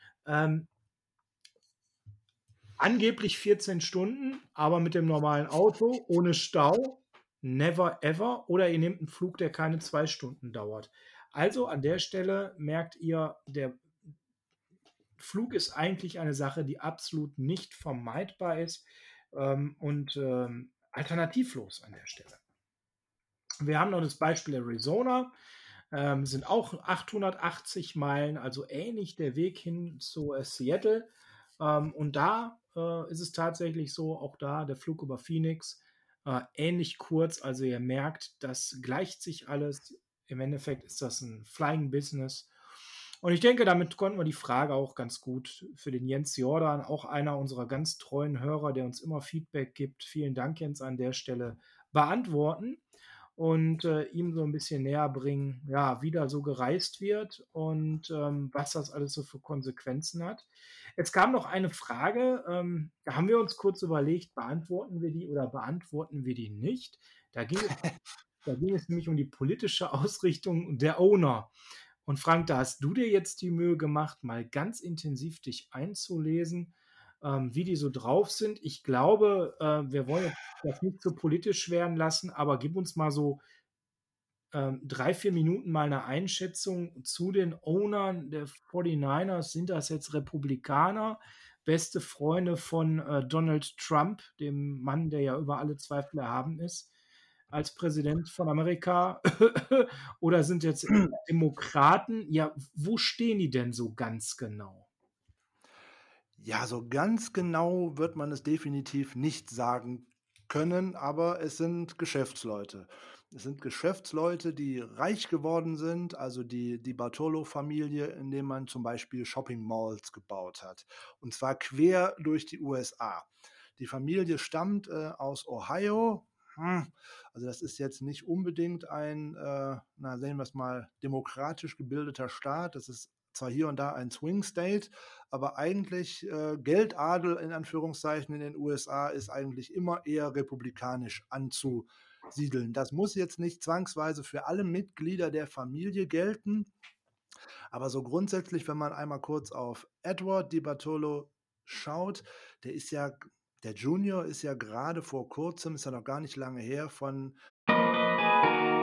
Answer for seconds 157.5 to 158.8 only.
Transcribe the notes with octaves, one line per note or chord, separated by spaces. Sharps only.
F3 A#3 B4 D#5
B4 D#5
G#4 B4
D#3 A#3 F#4 A#4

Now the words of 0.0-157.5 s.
Ähm, angeblich 14 Stunden, aber mit dem normalen Auto, ohne Stau never ever oder ihr nehmt einen Flug, der keine zwei Stunden dauert. Also an der Stelle merkt ihr, der Flug ist eigentlich eine Sache, die absolut nicht vermeidbar ist ähm, und ähm, alternativlos an der Stelle. Wir haben noch das Beispiel Arizona, ähm, sind auch 880 Meilen, also ähnlich der Weg hin zu äh, Seattle. Ähm, und da äh, ist es tatsächlich so, auch da der Flug über Phoenix äh, ähnlich kurz. Also ihr merkt, das gleicht sich alles. Im Endeffekt ist das ein Flying Business. Und ich denke, damit konnten wir die Frage auch ganz gut für den Jens Jordan, auch einer unserer ganz treuen Hörer, der uns immer Feedback gibt. Vielen Dank, Jens, an der Stelle beantworten und äh, ihm so ein bisschen näher bringen, ja, wie da so gereist wird und ähm, was das alles so für Konsequenzen hat. Jetzt kam noch eine Frage, ähm, da haben wir uns kurz überlegt, beantworten wir die oder beantworten wir die nicht. Da ging es, da ging es nämlich um die politische Ausrichtung der Owner. Und Frank, da hast du dir jetzt die Mühe gemacht, mal ganz intensiv dich einzulesen ähm, wie die so drauf sind. Ich glaube, äh, wir wollen das nicht so politisch werden lassen, aber gib uns mal so ähm, drei, vier Minuten mal eine Einschätzung zu den Ownern der 49ers. Sind das jetzt Republikaner, beste Freunde von äh, Donald Trump, dem Mann, der ja über alle Zweifel erhaben ist? als Präsident von Amerika oder sind jetzt Demokraten? Ja, wo stehen die denn so ganz genau? Ja, so ganz genau wird man es definitiv nicht sagen können, aber es sind Geschäftsleute. Es sind Geschäftsleute, die reich geworden sind, also die, die Bartolo-Familie, indem man zum Beispiel Shopping Malls gebaut hat. Und zwar quer durch die USA. Die Familie stammt äh, aus Ohio. Hm, also das ist jetzt nicht unbedingt ein, äh, na sehen wir es mal, demokratisch gebildeter Staat. Das ist zwar hier und da ein Swing State, aber eigentlich äh, Geldadel in Anführungszeichen in den USA ist eigentlich immer eher republikanisch anzusiedeln. Das muss jetzt nicht zwangsweise für alle Mitglieder der Familie gelten, aber so grundsätzlich, wenn man einmal kurz auf Edward Di Bartolo schaut, der ist ja der Junior ist ja gerade vor kurzem, ist ja noch gar nicht lange her, von